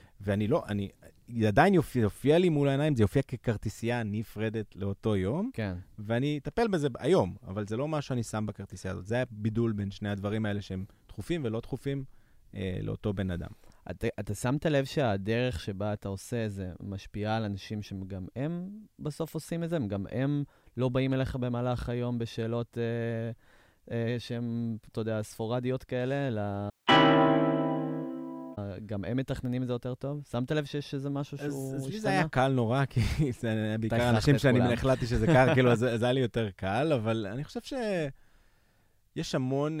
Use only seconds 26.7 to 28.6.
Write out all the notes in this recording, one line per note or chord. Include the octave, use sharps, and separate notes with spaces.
D#3 C4 C#4 E4 G4 B5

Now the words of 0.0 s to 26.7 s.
ואני לא, אני, עדיין יופיע, יופיע לי מול העיניים, זה יופיע ככרטיסייה נפרדת לאותו יום, כן, ואני אטפל בזה היום, אבל זה לא מה שאני שם בכרטיסייה הזאת. זה הבידול בין שני הדברים האלה שהם דחופים ולא דחופים אה, לאותו בן אדם. אתה, אתה שמת לב שהדרך שבה אתה עושה זה משפיעה על אנשים שגם הם בסוף עושים את זה? גם הם לא באים אליך במהלך היום בשאלות אה, שהן, אתה יודע, ספורדיות כאלה, אלא